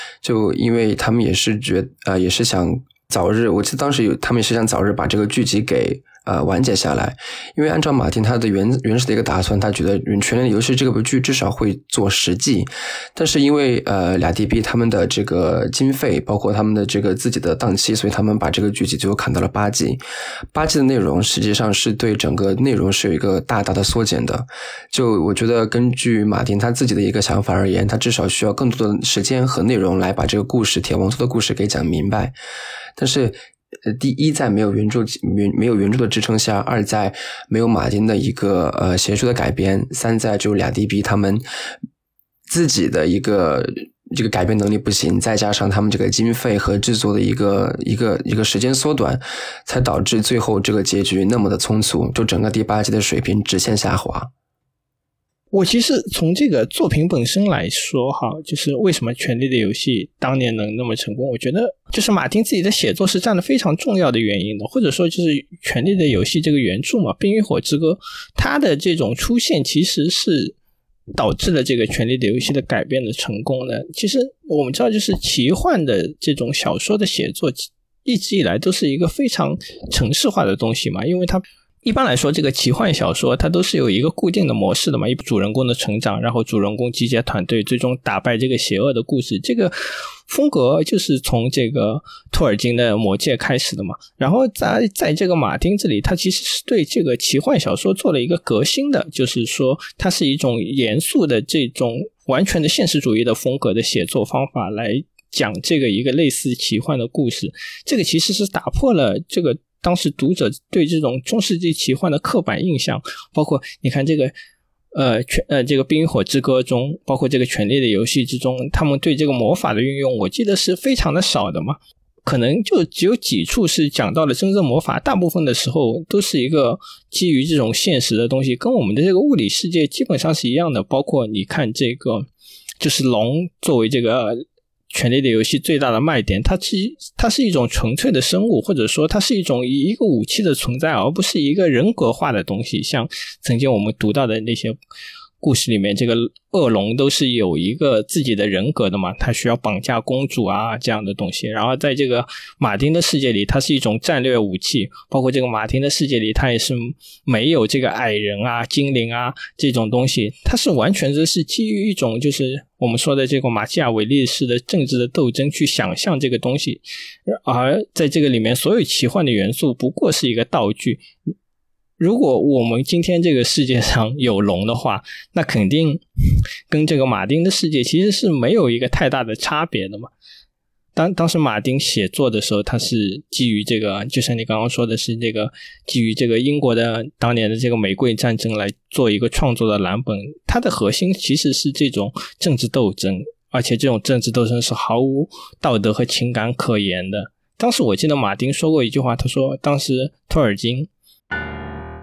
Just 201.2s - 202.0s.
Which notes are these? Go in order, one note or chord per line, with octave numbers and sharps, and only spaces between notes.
D#1 D2 A#4 F#6 A6 C7